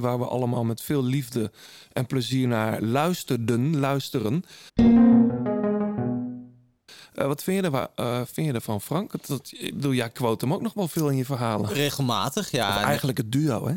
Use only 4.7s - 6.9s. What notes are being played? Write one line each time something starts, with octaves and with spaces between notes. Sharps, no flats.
B2 A#3
C4
B2
B2
G#3
G#3
G#3
B2